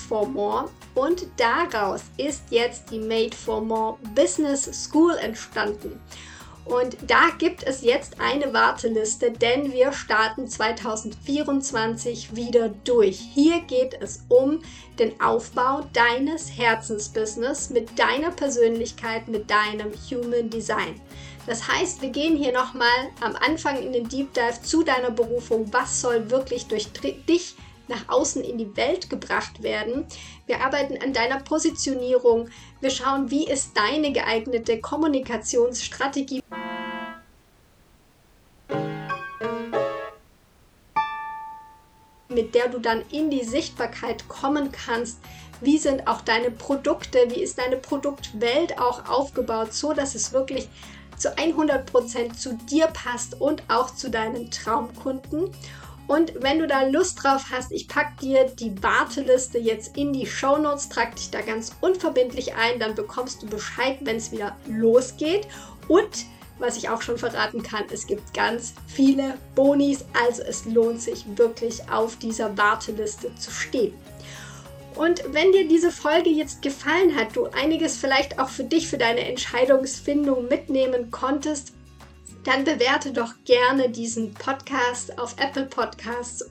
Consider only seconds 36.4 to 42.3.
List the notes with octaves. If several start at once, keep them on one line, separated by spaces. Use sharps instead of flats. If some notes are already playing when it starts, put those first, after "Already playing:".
F3 A3 A#3 E4
D#3 G#3 C#4
C#6 G6 D#7
A3 A#3
E4 G#4 A4 C#5 D#5
A5 D6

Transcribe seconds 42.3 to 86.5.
mit der du dann in die Sichtbarkeit kommen kannst. Wie sind auch deine Produkte? Wie ist deine Produktwelt auch aufgebaut, so dass es wirklich zu 100% zu dir passt und auch zu deinen Traumkunden. Und wenn du da Lust drauf hast, ich packe dir die Warteliste jetzt in die Show Notes, trag dich da ganz unverbindlich ein, dann bekommst du Bescheid, wenn es wieder losgeht. Und was ich auch schon verraten kann, es gibt ganz viele Bonis, also es lohnt sich wirklich auf dieser Warteliste zu stehen. Und wenn dir diese Folge jetzt gefallen hat, du einiges vielleicht auch für dich, für deine Entscheidungsfindung mitnehmen konntest, dann bewerte doch gerne diesen Podcast auf Apple Podcasts